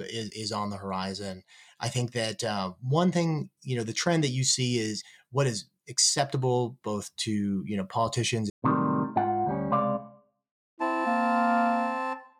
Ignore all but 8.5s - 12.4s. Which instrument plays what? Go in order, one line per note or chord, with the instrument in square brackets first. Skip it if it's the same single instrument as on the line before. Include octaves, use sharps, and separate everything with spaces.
[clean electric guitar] A2 C3 D#3 F#3 G3 A3
G#2 F4 F#5
D2 G3 C#4
C#2 C3 G#3 D5 F5
[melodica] C4 A5 [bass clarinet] E4
[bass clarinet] A#3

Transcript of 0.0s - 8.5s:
is, is on the horizon. I think that uh, one thing, you know, the trend that you see is what is acceptable both to you know politicians